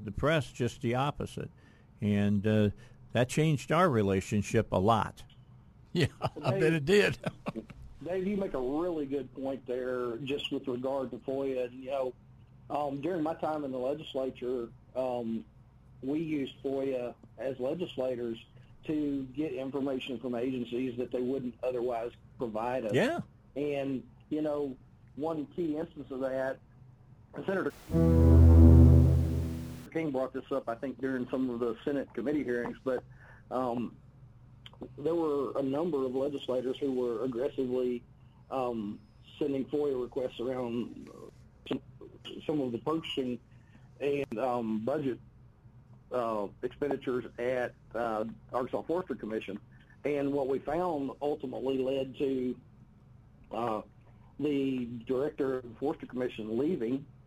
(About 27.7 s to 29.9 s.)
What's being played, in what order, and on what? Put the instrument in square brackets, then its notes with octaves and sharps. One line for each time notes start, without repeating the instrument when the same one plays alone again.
[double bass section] E2 C3 E3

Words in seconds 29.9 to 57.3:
King brought this up, I think, during some of the Senate committee hearings, but um, there were a number of legislators who were aggressively um, sending FOIA requests around some, some of the purchasing and um, budget uh, expenditures at uh, Arkansas Forestry Commission. And what we found ultimately led to uh, the director of the Forestry Commission leaving